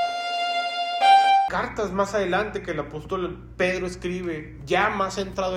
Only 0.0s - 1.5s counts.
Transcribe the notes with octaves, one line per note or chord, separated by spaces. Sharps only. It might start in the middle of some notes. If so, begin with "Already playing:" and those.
Already playing: F5
G5